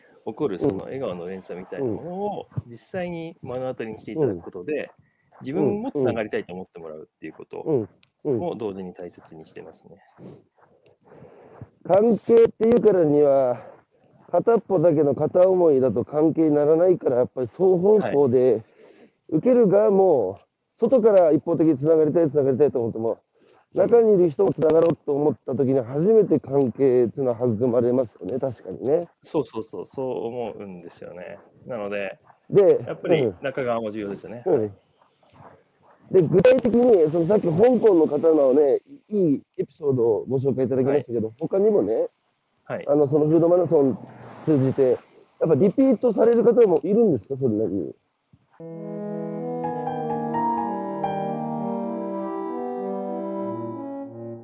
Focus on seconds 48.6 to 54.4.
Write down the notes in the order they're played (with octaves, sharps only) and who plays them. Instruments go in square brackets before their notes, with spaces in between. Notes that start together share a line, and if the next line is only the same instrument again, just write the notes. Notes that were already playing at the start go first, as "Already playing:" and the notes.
Already playing: [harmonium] E3
G#3
E3
B3
[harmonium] D#3 [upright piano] G#5
[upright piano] G5
[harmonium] A#3
[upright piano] G#5
[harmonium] E4
[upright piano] A#5
[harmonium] G3 [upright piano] G#5
[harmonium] D#3
[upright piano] G5
[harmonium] A#3
G3
E4
G4
B3
G3
E4
A#2
C#4
A#2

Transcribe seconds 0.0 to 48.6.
起こるその笑顔の連鎖みたいなものを実際に目の当たりにしていただくことで、自分もつながりたいと思ってもらうっていうことうん。うん。も同時に大切にしてますね。関係っていうからには、片っぽだけの片思いだと関係にならないから、やっぱり双方向で、受ける側も、外から一方的につながりたい、つながりたいと思っても、中にいる人もつながろうと思った時に初めて関係っていうのは育まれますよね、確かにね。そうそうそう、そう思うんですよね。なので、で、やっぱりうん中側も重要ですよね。うんで具体的にそのさっき香港の方のね、いいエピソードをご紹介いただきましたけど、他にもね、はい。あのそのフードマラソン通じて、やっぱリピートされる方もいるんですか、それなりに。